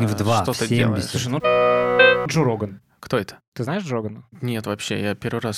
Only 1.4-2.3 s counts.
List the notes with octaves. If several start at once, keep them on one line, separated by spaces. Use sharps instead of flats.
B2 F#3 B3 D#5
C5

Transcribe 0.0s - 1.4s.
не в два, что-то делаешь? 70. Слушай, ну